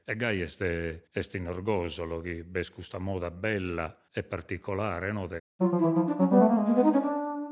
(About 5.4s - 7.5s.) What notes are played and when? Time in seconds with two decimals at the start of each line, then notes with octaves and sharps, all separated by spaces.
5.60 F#3 F4
5.73 F3
5.79 E4
5.84 E3
5.95 F3 E4
6.07 D4
6.19 F#3 C#4
6.31 G3 B3
6.40 A3
6.49 A#3
6.57 G#3
6.66 A#3
6.76 B3
6.84 D#4
6.93 C#4
7.02 D4